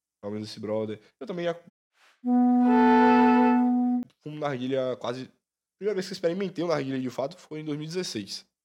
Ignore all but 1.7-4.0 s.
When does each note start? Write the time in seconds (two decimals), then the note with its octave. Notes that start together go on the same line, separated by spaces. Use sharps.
2.24 B3
2.66 A4 B4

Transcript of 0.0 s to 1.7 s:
pelo menos esse brother. Eu também já